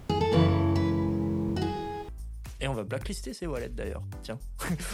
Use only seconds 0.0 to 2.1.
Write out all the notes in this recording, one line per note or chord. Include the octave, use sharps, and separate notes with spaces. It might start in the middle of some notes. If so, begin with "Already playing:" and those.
G#4
A4
F#2 C#3 E3 G#3 B4
B4
F#4
G#4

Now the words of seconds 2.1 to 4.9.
Et on va blacklister ces wallets d'ailleurs. Tiens,